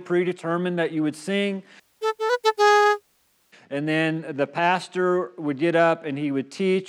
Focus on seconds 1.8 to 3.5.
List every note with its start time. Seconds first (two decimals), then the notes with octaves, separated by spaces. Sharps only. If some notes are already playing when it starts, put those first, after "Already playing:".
2.02 A4
2.19 A4
2.29 B4
2.44 A4
2.58 G#4